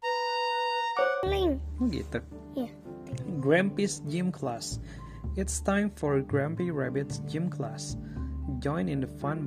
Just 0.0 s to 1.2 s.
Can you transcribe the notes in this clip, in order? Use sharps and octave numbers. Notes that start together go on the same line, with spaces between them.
B4 A#5
C5 C#5 F#5 D6